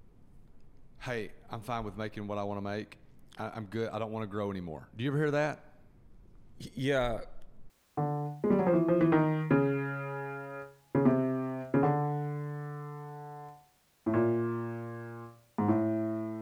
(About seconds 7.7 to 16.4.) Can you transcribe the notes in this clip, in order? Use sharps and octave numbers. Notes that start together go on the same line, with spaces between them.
D3
G#3
G3
F#3
F3
E3
F3
E3
D#3
C#3
C#3
C3
C#3
D3
A2
A#2
G#2
A2